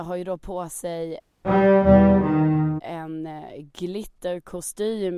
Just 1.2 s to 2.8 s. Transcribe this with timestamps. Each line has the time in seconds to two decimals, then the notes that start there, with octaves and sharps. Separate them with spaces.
1.46 G3
1.84 E2 B2 G3
2.21 D#3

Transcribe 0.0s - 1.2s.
har ju då på sig